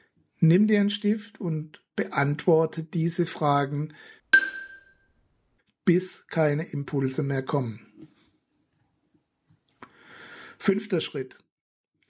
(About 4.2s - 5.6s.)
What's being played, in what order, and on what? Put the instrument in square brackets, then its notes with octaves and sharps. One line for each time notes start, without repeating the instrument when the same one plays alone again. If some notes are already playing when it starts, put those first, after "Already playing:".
[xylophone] G6